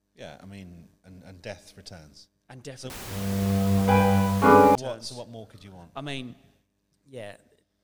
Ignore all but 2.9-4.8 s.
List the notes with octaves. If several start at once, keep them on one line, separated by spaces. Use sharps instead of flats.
G2
B4 G5 G#5
D3 G#3 C4 C#4 B4 D5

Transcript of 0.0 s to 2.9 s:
yeah. I mean, and, and death returns. And Death So